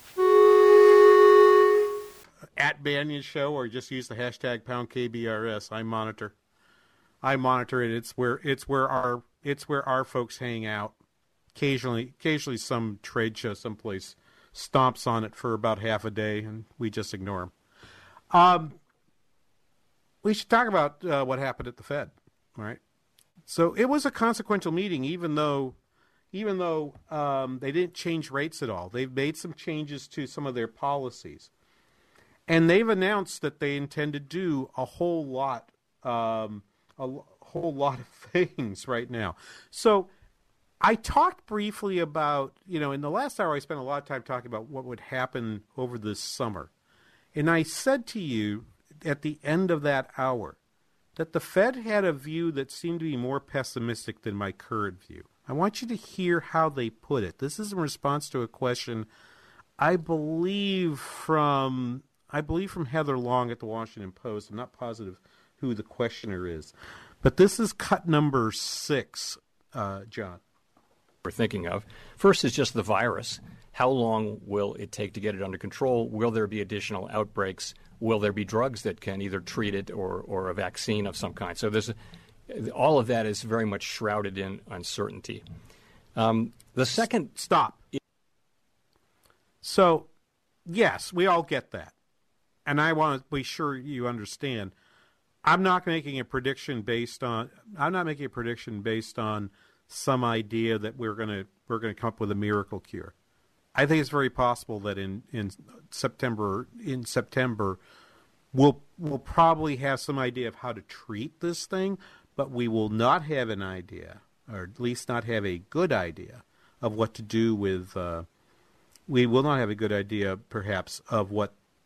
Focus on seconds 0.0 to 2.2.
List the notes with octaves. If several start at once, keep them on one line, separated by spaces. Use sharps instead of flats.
F#4 G#4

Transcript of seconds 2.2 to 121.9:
At Banaian Show or just use the hashtag pound KBRS. I monitor. I monitor it. It's where it's where our it's where our folks hang out. Occasionally, occasionally some trade show someplace stomps on it for about half a day, and we just ignore them. Um, we should talk about uh, what happened at the Fed, right? So it was a consequential meeting, even though, even though um, they didn't change rates at all. They've made some changes to some of their policies, and they've announced that they intend to do a whole lot, um, a l- whole lot of things right now. So. I talked briefly about, you know, in the last hour, I spent a lot of time talking about what would happen over this summer. And I said to you at the end of that hour that the Fed had a view that seemed to be more pessimistic than my current view. I want you to hear how they put it. This is in response to a question I believe from I believe from Heather Long at the Washington Post. I'm not positive who the questioner is. But this is cut number six, uh, John. We're thinking of. First is just the virus. How long will it take to get it under control? Will there be additional outbreaks? Will there be drugs that can either treat it or, or a vaccine of some kind? So there's a, all of that is very much shrouded in uncertainty. Um, the second stop. Is- So, yes, we all get that, and I want to be sure you understand. I'm not making a prediction based on. I'm not making a prediction based on some idea that we're going to we're going to come up with a miracle cure. I think it's very possible that in, in September in September we'll we'll probably have some idea of how to treat this thing, but we will not have an idea, or at least not have a good idea of what to do with. Uh, we will not have a good idea, perhaps, of what